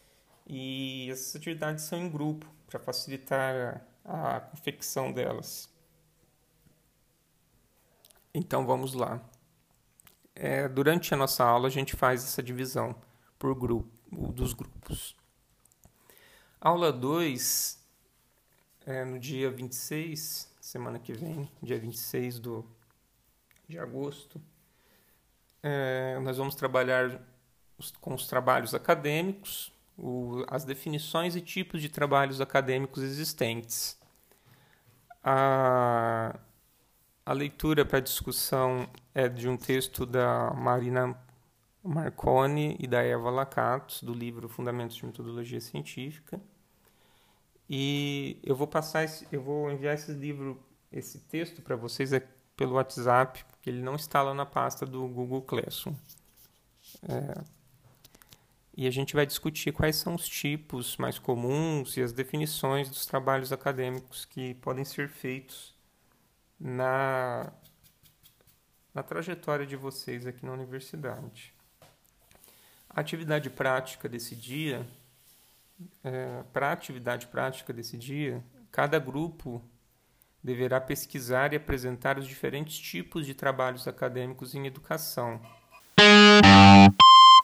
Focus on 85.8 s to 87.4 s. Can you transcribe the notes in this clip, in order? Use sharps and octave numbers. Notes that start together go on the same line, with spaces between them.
G#3
G2
C6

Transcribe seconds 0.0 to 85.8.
e essas atividades são em grupo para facilitar a, a confecção delas. Então vamos lá. É, durante a nossa aula a gente faz essa divisão por grupo, dos grupos. Aula 2 é no dia 26, semana que vem, dia 26 do, de agosto. É, nós vamos trabalhar os, com os trabalhos acadêmicos, o, as definições e tipos de trabalhos acadêmicos existentes. A, a leitura para discussão é de um texto da Marina Marconi e da Eva Lacatos, do livro Fundamentos de Metodologia Científica. E eu vou passar, esse, eu vou enviar esse livro, esse texto para vocês é pelo WhatsApp, porque ele não está lá na pasta do Google Classroom. É, e a gente vai discutir quais são os tipos mais comuns e as definições dos trabalhos acadêmicos que podem ser feitos na, na trajetória de vocês aqui na universidade. A atividade prática desse dia, é, para a atividade prática desse dia, cada grupo deverá pesquisar e apresentar os diferentes tipos de trabalhos acadêmicos em educação